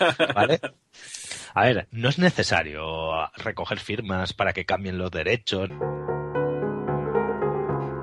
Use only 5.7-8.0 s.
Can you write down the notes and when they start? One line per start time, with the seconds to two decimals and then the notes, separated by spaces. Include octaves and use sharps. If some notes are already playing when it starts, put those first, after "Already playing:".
Already playing: D2
5.81 D2 A#4
6.08 D2 A#4
6.35 D3 B4
6.62 G#3
6.88 D2
7.06 A4
7.15 G#3 A#4
7.28 A#4
7.41 D2 G#4
7.55 G4
7.69 C#2 G#4